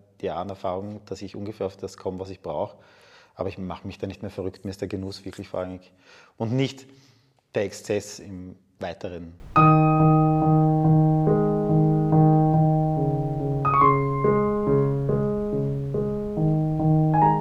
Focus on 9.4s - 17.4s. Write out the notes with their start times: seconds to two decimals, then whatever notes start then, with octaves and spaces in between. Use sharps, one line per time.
9.56 D#3 D#6
10.00 D#3
10.42 D#3
10.84 D#3
11.27 G#3
11.69 D#3
12.12 D#3
12.54 D#3
12.97 C#3
13.40 C#3
13.65 D#6
13.74 C#6
13.81 C#3 C6
14.24 G#3
14.67 C#3
15.09 G#3
15.52 C#3
15.94 G#3
16.37 D#3
16.79 D#3
17.14 G#5
17.22 G#3 A#5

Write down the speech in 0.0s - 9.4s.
Jahren Erfahrung, dass ich ungefähr auf das komme, was ich brauche. Aber ich mache mich da nicht mehr verrückt. Mir ist der Genuss wirklich vorrangig. Und nicht der Exzess im Weiteren.